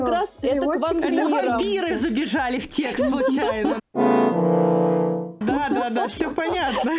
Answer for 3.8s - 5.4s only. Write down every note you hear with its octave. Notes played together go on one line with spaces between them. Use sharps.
C#3 G3 A3 B3 E4 F4
A#2 D3 E3 F3